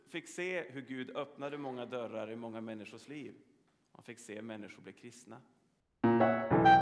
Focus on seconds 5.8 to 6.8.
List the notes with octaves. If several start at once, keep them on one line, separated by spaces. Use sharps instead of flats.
A#2
C#5 E5 F#5
B1 E3 A4
G5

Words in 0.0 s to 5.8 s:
fick se hur Gud öppnade många dörrar i många människors liv. Han fick se människor bli kristna.